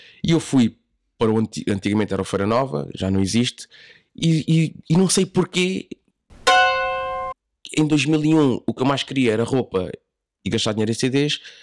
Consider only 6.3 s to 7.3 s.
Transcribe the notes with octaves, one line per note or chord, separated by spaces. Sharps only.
C5 F#5